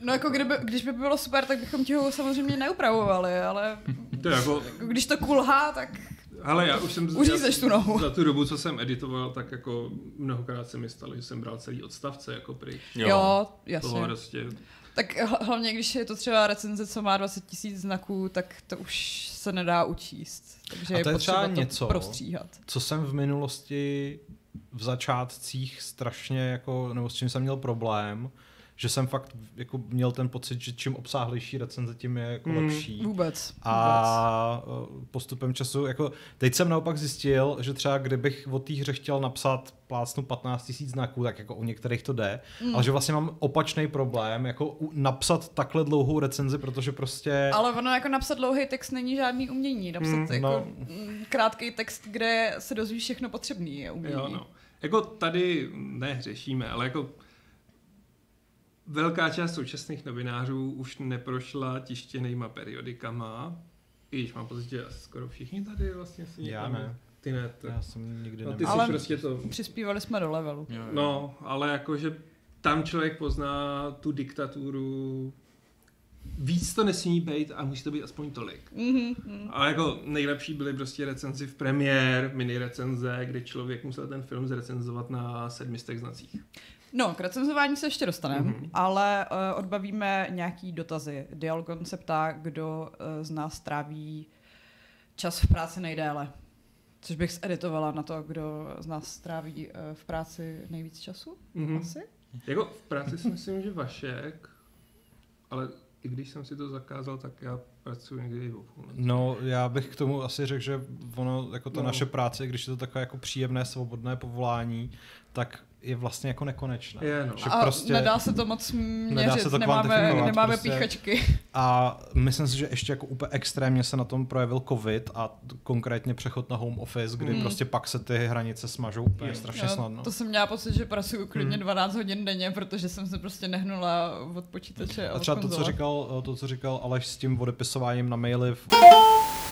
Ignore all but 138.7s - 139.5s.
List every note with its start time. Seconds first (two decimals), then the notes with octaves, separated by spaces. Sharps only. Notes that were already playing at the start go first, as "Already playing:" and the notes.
138.72 A#4
138.82 F4
138.91 A4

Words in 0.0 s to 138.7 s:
No jako kdyby, když by bylo super, tak bychom ti ho samozřejmě neupravovali, ale To jako, když to kulhá, tak ale já už jsem... Uřízeš tu nohu. Za tu dobu, co jsem editoval, tak jako mnohokrát se mi stalo, že jsem bral celý odstavce jako pryč. jo, jo jasně. Toho prostě Tak hl- hlavně, když je to třeba recenze, co má 20 tisíc znaků, tak to už se nedá učíst. Takže A je to je potřeba třeba to něco, prostříhat. co jsem v minulosti v začátcích strašně jako, nebo s čím jsem měl problém, že jsem fakt jako měl ten pocit, že čím obsáhlejší recenze, tím je jako Mm, lepší. Vůbec. vůbec. A eh, postupem času, jako teď jsem naopak zjistil, že třeba kdybych o té hře chtěl napsat plácnu 15 000 znaků, tak jako u některých to jde, mm. ale že vlastně mám opačný problém, jako u- napsat takhle dlouhou recenzi, protože prostě... Ale ono jako napsat dlouhý text není žádný umění. Napsat Mm, mm, jako no. no. krátký text, kde se dozvíš všechno potřebný je umění. Jo, no. Jako tady nehřešíme, ale jako velká část současných novinářů už neprošla tištěnýma periodikama, i když mám pocit, že skoro všichni tady vlastně si Já ne. Ty ne, to, Já jsem nikdy no, ty Ale- prostě to... Přispívali jsme do levelu. Jo, jo. No, ale jakože tam člověk pozná tu diktaturu, víc to nesmí být a musí to být aspoň tolik. Mhm, mhm. A jako nejlepší byly prostě recenzi v premiér, mini recenze, kde člověk musel ten film zrecenzovat na sedmistech znacích. No, k recenzování se ještě dostaneme, Mhm. mm-hmm. ale uh, odbavíme nějaký dotazy. Dialogon se ptá, kdo uh, z nás tráví čas v práci nejdéle. Což bych zeditovala na to, kdo z nás stráví eh, v práci nejvíc času. Mhm. Asi. Jako v práci si myslím, že Vašek, ale i když jsem si to zakázal, tak já pracuji někdy i o půlnoci. No, já bych k tomu asi řekl, že ono, jako ta no. naše práce, když je to takové jako příjemné, svobodné povolání, tak je vlastně jako nekonečné. Je, no. Že A prostě- nedá se to moc měřit, Nedá se to nemáme, nemáme prostě. píchačky. A myslím si, že ještě jako úplně extrémně se na tom projevil covid a konkrétně přechod na home office, kdy Hmm. prostě pak se ty hranice smažou úplně Jo. strašně Jo, snadno. To jsem měla pocit, že pracuju klidně Hmm. 12 hodin denně, protože jsem se prostě nehnula od počítače a, A od třeba to, co říkal, to, co říkal Aleš s tím odepisováním na maily,